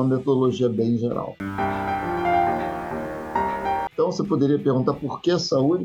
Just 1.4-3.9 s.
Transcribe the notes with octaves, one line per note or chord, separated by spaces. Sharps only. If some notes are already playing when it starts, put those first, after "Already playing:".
Already playing: G2
C2 G5
G5
F3
G5
F5
G5
D#2
D#2
C2 A#5
G5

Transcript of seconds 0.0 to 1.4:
metodologia bem geral.